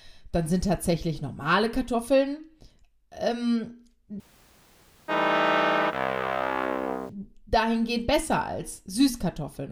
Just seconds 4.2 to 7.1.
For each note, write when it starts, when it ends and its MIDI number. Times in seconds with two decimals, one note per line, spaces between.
5.10 5.90 52
5.10 5.90 55
5.10 5.90 57
5.10 5.90 63
5.93 7.05 36